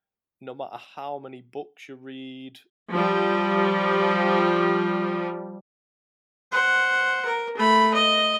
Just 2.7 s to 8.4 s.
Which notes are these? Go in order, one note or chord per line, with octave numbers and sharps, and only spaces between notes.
F3 G3
C5 F#5
A#4
A3 B5
D#5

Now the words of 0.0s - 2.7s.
no matter how many books you read,